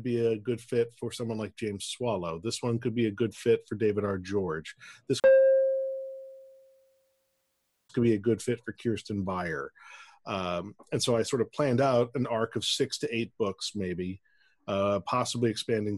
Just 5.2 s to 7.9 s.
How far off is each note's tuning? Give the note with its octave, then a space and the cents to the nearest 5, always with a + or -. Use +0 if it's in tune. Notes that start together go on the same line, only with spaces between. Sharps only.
C5 +35